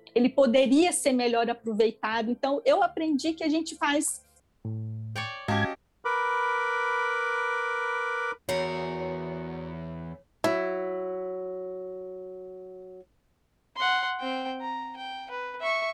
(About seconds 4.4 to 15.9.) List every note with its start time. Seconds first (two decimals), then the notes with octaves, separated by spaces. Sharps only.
4.65 A2
5.16 C#5 D5 G5
5.48 G#2 C#4 F#4 G4 D#5 F5 A5 G#6
6.05 A#4 B4 B5 D6
8.49 E2 F#4 A#4 C#5
10.44 F#3 E4
13.76 F#5 C6
14.19 C4 G5
14.60 A#5
14.96 G5
15.30 B4
15.61 E5 C#6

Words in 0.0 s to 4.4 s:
ele poderia ser melhor aproveitado. Então, eu aprendi que a gente faz